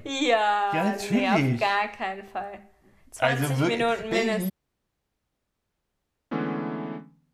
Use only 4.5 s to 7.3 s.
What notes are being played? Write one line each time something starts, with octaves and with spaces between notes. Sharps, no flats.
D3 E3 G#3 A3 B3 C#4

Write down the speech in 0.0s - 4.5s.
Ja, Ja, nee, auf natürlich. gar keinen Fall. 20 Also wirklich, Minuten mindestens.